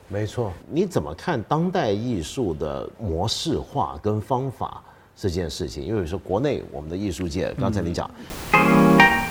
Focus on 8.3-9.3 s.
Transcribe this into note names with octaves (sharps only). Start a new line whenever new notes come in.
E3 G3 A#3 C#4 G#4 C5
G5 A#5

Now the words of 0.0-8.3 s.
没错，你怎么看当代艺术的模式化跟方法？这件事情，因为说国内我们的艺术界，刚才你讲